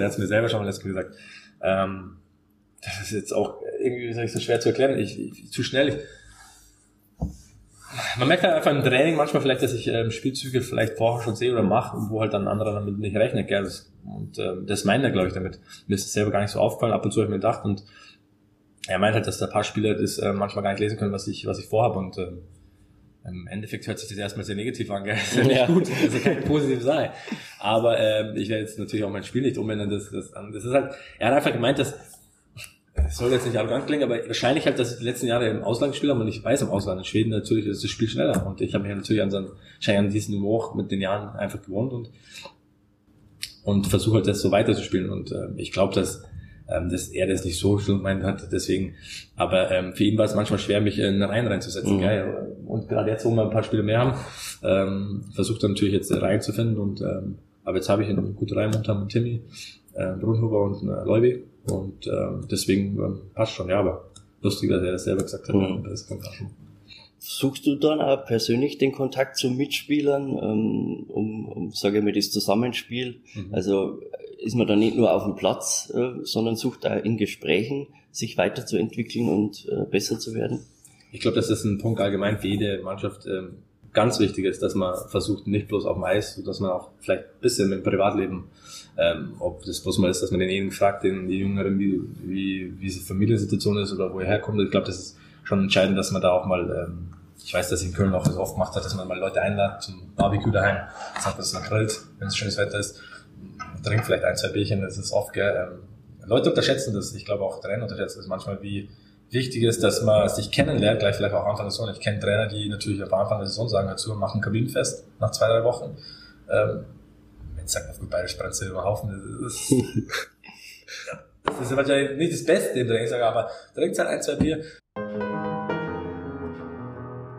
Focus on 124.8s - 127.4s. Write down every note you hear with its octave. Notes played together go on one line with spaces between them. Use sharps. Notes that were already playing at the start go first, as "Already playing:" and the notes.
G#2 C5
G#2
B4
D#3
B4
D#3
E3 A#4
F2
F2
C#3
E2
E2
B2
B2